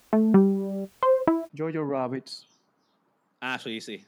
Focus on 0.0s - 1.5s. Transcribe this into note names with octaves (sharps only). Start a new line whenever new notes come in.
A3
G3
C5
E4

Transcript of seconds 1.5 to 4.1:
Jojo Rabbits. Ah, sí, sí.